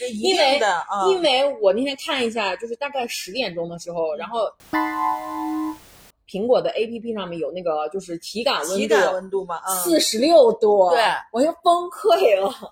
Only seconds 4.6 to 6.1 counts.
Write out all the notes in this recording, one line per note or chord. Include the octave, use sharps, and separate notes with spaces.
D#4 F#5 A5 B5 C6